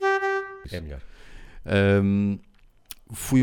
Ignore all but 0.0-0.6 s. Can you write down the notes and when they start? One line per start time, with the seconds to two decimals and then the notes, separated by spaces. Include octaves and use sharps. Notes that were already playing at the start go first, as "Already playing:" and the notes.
0.01 G4
0.21 G4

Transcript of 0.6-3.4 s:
isso. É melhor. Ahm, fui